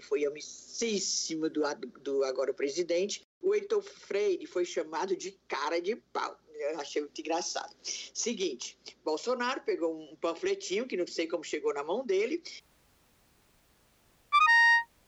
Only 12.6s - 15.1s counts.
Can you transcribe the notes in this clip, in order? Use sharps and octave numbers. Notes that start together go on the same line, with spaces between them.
D6
D#6
A#5